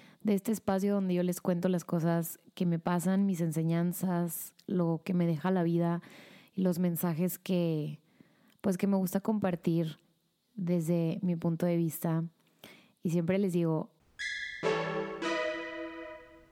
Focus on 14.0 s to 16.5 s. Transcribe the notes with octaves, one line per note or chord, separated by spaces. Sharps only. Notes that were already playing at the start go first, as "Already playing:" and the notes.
G#6 A6 B6 C7
E3 G3 A4 C#5
E4 B4 D#5 B5